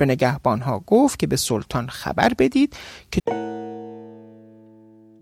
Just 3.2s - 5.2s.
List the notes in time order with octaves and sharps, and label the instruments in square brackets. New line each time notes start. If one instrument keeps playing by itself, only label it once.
[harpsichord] A2 [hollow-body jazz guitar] A#4 F#5